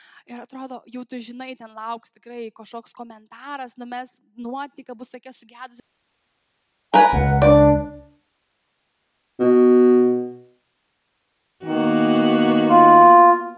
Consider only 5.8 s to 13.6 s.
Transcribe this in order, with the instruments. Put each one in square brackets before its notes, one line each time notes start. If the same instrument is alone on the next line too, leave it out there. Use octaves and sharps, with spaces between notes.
[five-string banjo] A#4 B4 [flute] G#5
[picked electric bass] C#2 [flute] F#5
[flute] D4 [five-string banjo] D5
[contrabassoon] B2
[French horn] D#3 [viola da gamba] A#3 B3 F#4
[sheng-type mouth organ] F4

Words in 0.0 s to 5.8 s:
Ir atrodo, jau tu žinai, ten lauks tikrai kažkoks komentaras, numes nuotika, bus tokia sugedus